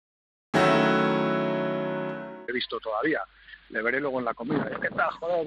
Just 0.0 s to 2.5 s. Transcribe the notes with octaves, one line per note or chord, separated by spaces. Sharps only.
D#3 F#3 A3 C#4 E4 F#4